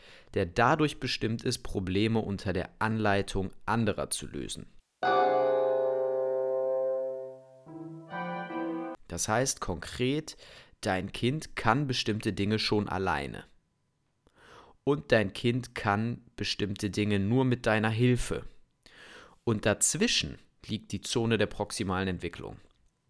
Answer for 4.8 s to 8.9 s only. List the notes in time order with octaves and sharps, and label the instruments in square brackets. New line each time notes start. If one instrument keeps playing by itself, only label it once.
[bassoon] C3 [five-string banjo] D4 G#4 F#5
[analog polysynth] D#3 E4
[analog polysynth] F3 F#5 [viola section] D5 G5 B5
[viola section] B3 [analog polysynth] E4 C5 G5